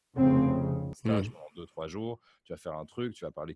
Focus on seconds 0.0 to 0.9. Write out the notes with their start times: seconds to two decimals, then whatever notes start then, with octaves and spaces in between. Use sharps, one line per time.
0.16 F1 F2 C#3 C4